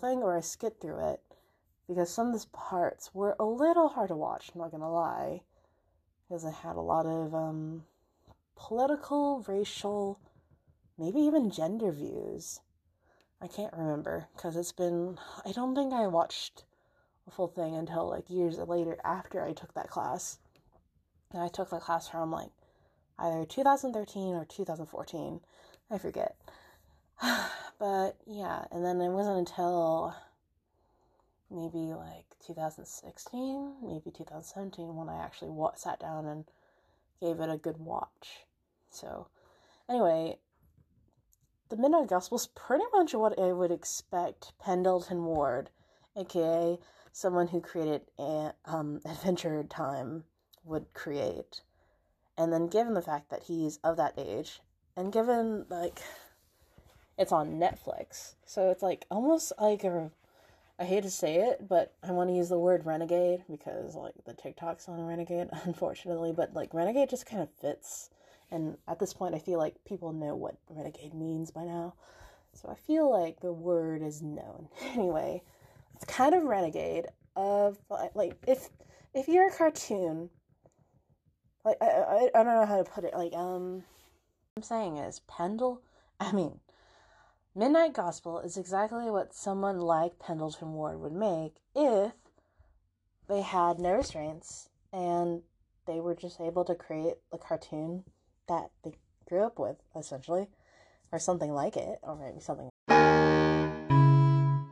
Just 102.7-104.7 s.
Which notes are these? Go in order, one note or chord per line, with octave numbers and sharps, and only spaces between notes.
D#2 A#4 D#5 G#5
C#3 E4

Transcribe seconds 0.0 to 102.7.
thing or I skipped through it because some of these parts were a little hard to watch, I'm not gonna lie. Because I had a lot of um political, racial, maybe even gender views I can't remember because it's been, I don't think I watched a full thing until like years later after I took that class. And I took the class from like either 2013 or 2014. I forget. but yeah, and then it wasn't until maybe like 2016, maybe 2017 when I actually wa- sat down and gave it a good watch. So, anyway, the Midnight Gospel is pretty much what I would expect Pendleton Ward, aka someone who created um, Adventure Time, would create. And then, given the fact that he's of that age, and given like it's on Netflix, so it's like almost like a I hate to say it, but I want to use the word renegade because like the TikTok's on renegade, unfortunately, but like renegade just kind of fits. And at this point, I feel like people know what renegade means by now. So I feel like the word is known. Anyway, it's kind of renegade of like if if you're a cartoon, like I, I, I don't know how to put it. Like um, I'm saying is Pendle. I mean, Midnight Gospel is exactly what someone like Pendleton Ward would make if they had no restraints and they were just able to create the cartoon that they grew up with, essentially, or something like it, or maybe something